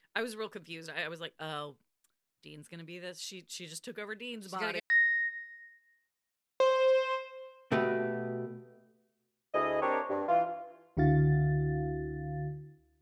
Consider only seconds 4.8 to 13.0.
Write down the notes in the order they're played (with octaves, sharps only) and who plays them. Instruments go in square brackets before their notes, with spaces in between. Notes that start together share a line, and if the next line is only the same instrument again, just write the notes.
[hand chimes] A#6
[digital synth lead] C5
[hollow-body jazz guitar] B2 A3 F#4 G4 B4
[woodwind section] D2 E4 G#4 D#5
C4 D4 G4 A#4 C#5
G2
E3 F4
[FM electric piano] C#2 D3 E4 F#4 F5 A6